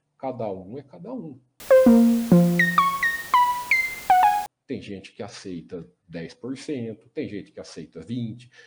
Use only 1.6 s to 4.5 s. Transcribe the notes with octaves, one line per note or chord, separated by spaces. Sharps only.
C5
A#3
F3
A#6
C#6
A#6
B5
C7
F#5
G#5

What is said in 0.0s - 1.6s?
Cada um é cada um.